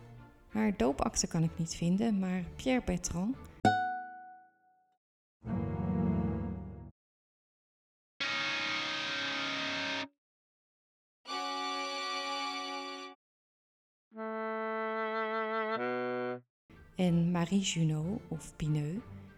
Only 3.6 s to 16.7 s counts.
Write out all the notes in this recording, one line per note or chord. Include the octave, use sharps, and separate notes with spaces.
F#5
G1 D2 A2 E3 F#3 A#3
C#4 D#4
C#4 F#4 D6 F#6
A3
B2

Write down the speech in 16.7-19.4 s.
en Marie Junot of Pineux